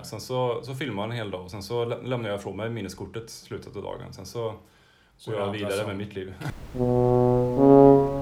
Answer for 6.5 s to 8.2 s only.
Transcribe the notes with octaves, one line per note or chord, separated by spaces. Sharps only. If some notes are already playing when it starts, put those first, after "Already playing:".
B2
C#3